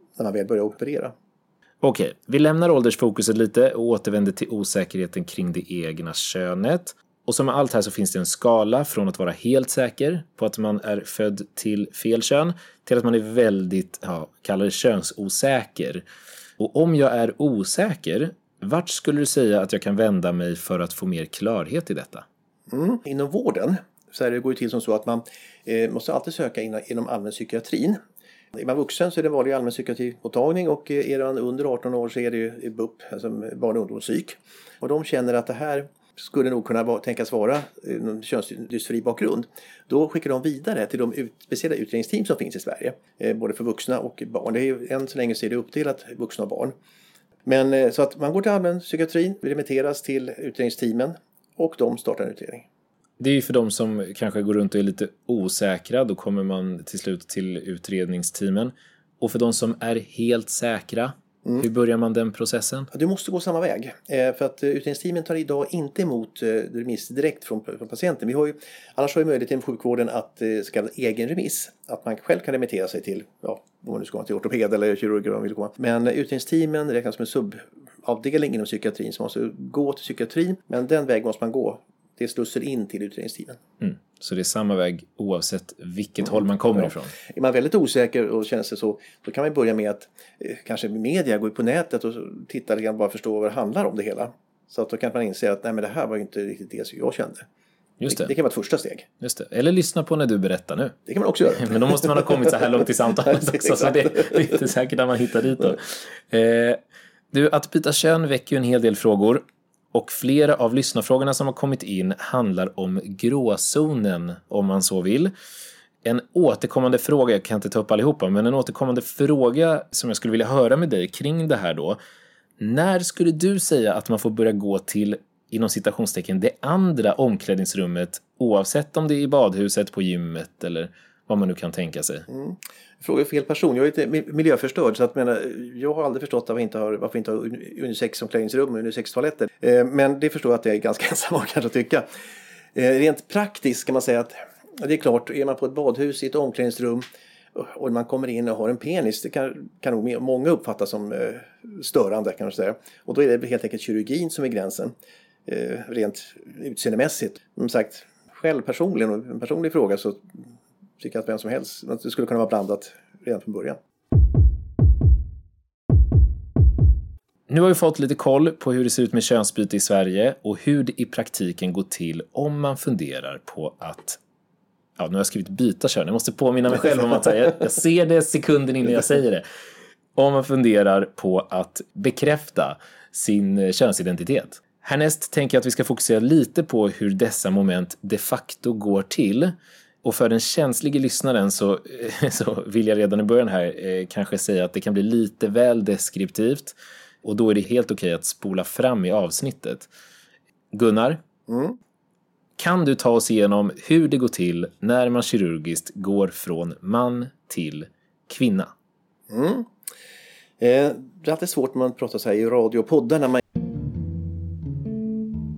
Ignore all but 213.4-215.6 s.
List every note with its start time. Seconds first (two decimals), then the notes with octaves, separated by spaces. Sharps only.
213.55 D#1 F3 A#3
213.74 C#2 A2 D3
213.94 F2 E3
214.62 D#2 C#3
214.85 A3
215.34 D#2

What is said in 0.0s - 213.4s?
när man väl börjar operera. Okej, vi lämnar åldersfokuset lite och återvänder till osäkerheten kring det egna könet. Och som med allt här så finns det en skala från att vara helt säker på att man är född till fel kön till att man är väldigt, ja, kallar det könsosäker. Och om jag är osäker, vart skulle du säga att jag kan vända mig för att få mer klarhet i detta? Mm. Inom vården så här, det, går det till som så att man eh, måste alltid söka inom, inom allmänpsykiatrin. Är man vuxen så är det vanlig allmänpsykiatrimottagning och eh, är man under 18 år så är det ju eh, BUP, alltså barn och ungdomspsyk. Och de känner att det här skulle nog kunna tänkas vara eh, någon könsdysfori bakgrund. Då skickar de vidare till de ut, speciella utredningsteam som finns i Sverige. Eh, både för vuxna och barn. Det är än så länge så är det uppdelat vuxna och barn. Men eh, så att man går till allmänpsykiatrin, remitteras till utredningsteamen och de startar en utredning. Det är ju för de som kanske går runt och är lite osäkra, då kommer man till slut till utredningsteamen. Och för de som är helt säkra, hur börjar man den processen? Du måste gå samma väg. Eh, för att eh, utredningsteamen tar idag inte emot eh, remiss direkt från, patienten. Vi har ju, annars har vi möjlighet inom sjukvården att så kallad egen remiss. Att man själv kan remittera sig till, ja, om man nu ska gå till ortoped eller kirurg eller vad man vill komma. Men utredningsteamen räknas som en subavdelning inom psykiatrin. Man måste gå till psykiatrin. Men den vägen måste man gå. Det slussar in till utredningsteamen. Mm. Så det är samma väg oavsett vilket håll man kommer ifrån. Är man väldigt osäker och känner sig så, då kan man börja med att eh, kanske med media gå ut på nätet och så titta lite grann bara förstå vad det handlar om det hela. Så att då kan man inse att nej men det här var ju inte riktigt det som jag kände. Just Det det. kan vara ett första steg. Just det. Eller lyssna på när du berättar nu. Det kan man också göra. Men då måste man ha kommit så här långt i samtalet också, så det, det är inte säkert att man hittar dit då. Eh, du, att byta kön väcker ju en hel del frågor. Och flera av lyssnarfrågorna som har kommit in handlar om gråzonen, om man så vill. En återkommande fråga, jag kan inte ta upp allihopa, men en återkommande fråga som jag skulle vilja höra med dig kring det här då. När skulle du säga att man får börja gå till, inom citationstecken, det andra omklädningsrummet oavsett om det är i badhuset, på gymmet eller vad man nu kan tänka sig? Mm. Fråga fel person. Jag är lite miljöförstörd så att menar, jag har aldrig förstått varför vi inte har, varför inte har unisex-omklädningsrum och unisex-toaletter. Eh, men det förstår jag att jag är ganska ensam om kanske att tycka. Eh, rent praktiskt kan man säga att det är klart, är man på ett badhus i ett omklädningsrum och man kommer in och har en penis, det kan, kan nog många uppfatta som eh, störande kan man säga. Och då är det helt enkelt kirurgin som är gränsen, eh, rent utseendemässigt. Som sagt, själv personligen, och en personlig fråga, så tycker att vem som helst, att det skulle kunna vara blandat redan från början. Nu har vi fått lite koll på hur det ser ut med könsbyte i Sverige och hur det i praktiken går till om man funderar på att Ja, nu har jag skrivit byta kön. Jag måste påminna mig själv om att jag, jag ser det sekunden innan jag säger det. Om man funderar på att bekräfta sin könsidentitet. Härnäst tänker jag att vi ska fokusera lite på hur dessa moment de facto går till. Och för den känslige lyssnaren så, så vill jag redan i början här eh, kanske säga att det kan bli lite väl deskriptivt. Och då är det helt okej att spola fram i avsnittet. Gunnar? Kan du ta oss igenom hur det går till när man kirurgiskt går från man till kvinna? Eh, det är alltid svårt när man pratar så här i radio och poddar när man